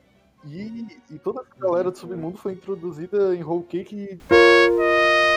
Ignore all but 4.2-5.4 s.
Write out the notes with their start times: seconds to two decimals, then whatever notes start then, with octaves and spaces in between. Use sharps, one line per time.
4.31 F4 A#4 C#5
4.80 D#5